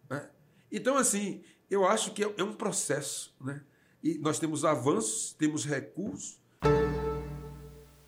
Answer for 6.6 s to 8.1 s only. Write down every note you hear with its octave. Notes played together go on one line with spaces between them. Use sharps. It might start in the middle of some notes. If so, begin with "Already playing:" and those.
B1 D3 A4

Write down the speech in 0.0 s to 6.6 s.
Né? Então, assim, eu acho que é, é um processo. Né? E nós temos avanços, temos recursos,